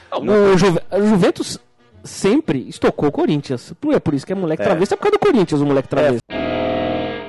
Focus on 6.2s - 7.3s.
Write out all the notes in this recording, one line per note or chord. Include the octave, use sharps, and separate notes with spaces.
E1 G#2 A#3 G#4 E5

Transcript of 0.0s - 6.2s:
O, Juve- o Juventus sempre estocou o Corinthians. Por- É por isso que é moleque É. travessa, é por causa do Corinthians, o moleque É, travessa.